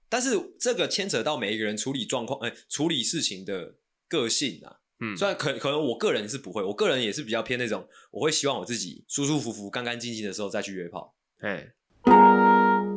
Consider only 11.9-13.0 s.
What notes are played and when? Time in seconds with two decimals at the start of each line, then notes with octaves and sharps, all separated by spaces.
12.07 G3 B3 F4 G#4 A#4 A#5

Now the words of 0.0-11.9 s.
但是这个牵扯到每一个人处理状况，哎，处理事情的个性啊。嗯，虽然可可能我个人是不会，我个人也是比较偏那种，我会希望我自己舒舒服服、干干净净的时候再去约炮，哎，